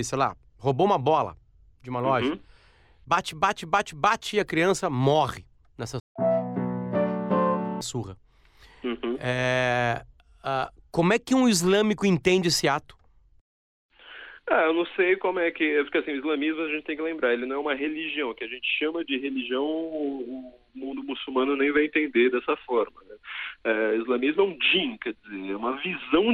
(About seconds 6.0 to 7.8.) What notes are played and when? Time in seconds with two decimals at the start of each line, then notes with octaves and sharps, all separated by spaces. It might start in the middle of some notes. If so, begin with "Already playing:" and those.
6.18 B2 F#3 B3 E5
6.56 B2 F#3 B3
6.93 F#3 A3 D4 D5
7.30 F#3 A3 D4 C5